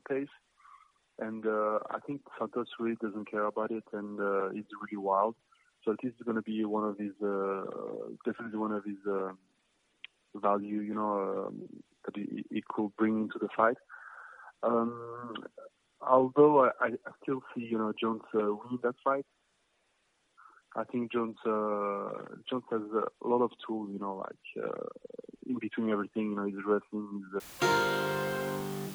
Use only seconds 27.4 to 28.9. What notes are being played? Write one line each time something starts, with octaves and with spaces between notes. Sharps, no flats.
D3 G3 F4 G#4 A#4 C5